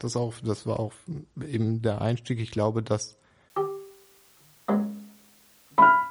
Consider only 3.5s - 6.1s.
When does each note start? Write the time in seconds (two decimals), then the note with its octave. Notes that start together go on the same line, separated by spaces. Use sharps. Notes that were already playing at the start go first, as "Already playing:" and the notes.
3.57 G4
4.69 F#2 G#3 A#3
5.78 A3 B5 F6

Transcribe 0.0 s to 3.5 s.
das auch, das war auch eben der Einstieg, ich glaube, dass